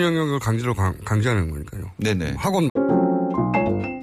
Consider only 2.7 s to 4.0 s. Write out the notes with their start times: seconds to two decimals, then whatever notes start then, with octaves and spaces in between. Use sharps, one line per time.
2.75 C#4 G4 C5
2.89 F3 F#3 A3 C4 C#4
3.34 B1 C6
3.54 C#2 C#5 G#5 C7 E7
3.66 G1
3.83 C4 E7